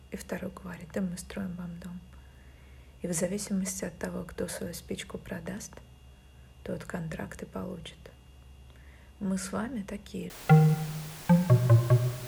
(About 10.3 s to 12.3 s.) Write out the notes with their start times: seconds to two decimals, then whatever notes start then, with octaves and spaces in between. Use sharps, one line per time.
10.49 D#3
11.29 F3
11.50 B2
11.70 A#2
11.90 B2